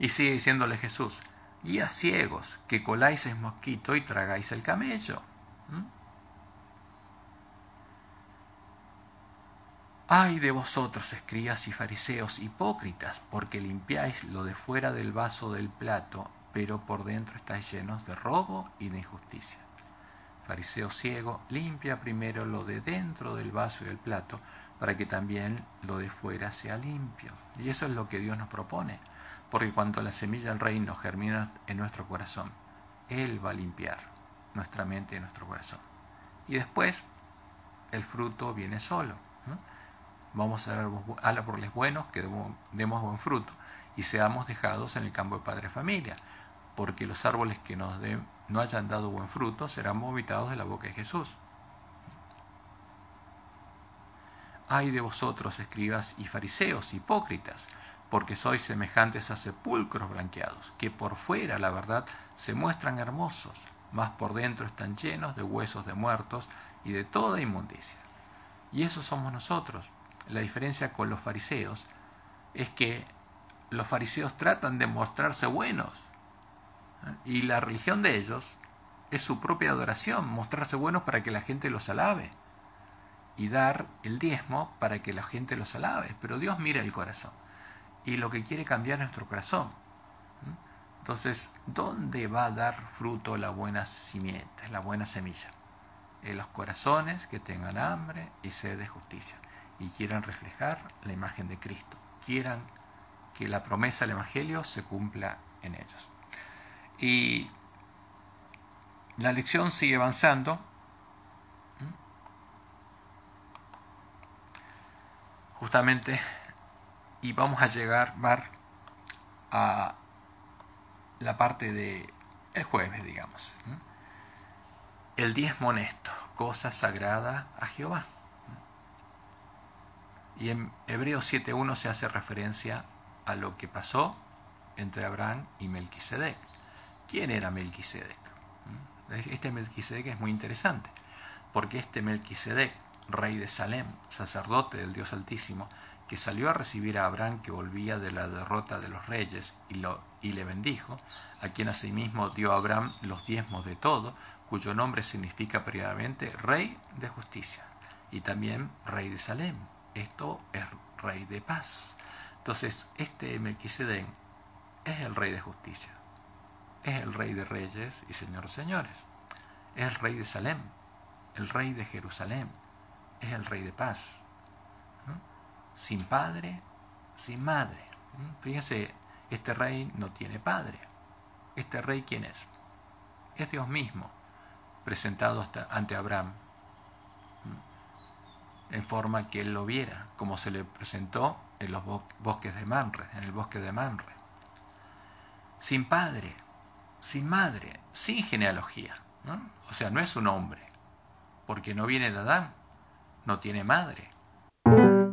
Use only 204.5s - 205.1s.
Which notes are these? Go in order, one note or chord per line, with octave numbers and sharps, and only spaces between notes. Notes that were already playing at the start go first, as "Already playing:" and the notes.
A#2
A3
B3
G3